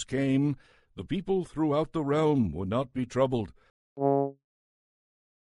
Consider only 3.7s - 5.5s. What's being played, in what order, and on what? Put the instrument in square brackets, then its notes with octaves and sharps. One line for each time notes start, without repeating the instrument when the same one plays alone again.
[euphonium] C#3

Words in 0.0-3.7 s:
came, the people throughout the realm would not be troubled,